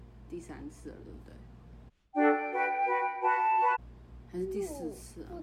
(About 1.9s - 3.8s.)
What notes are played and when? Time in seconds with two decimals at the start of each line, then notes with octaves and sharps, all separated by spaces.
2.15 D4 F#4 A4 G5
2.51 F#4 B4
2.86 F#4 B4
3.21 F#4 B4 A5
3.57 F#4 B4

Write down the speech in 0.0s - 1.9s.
第三次了，对不对？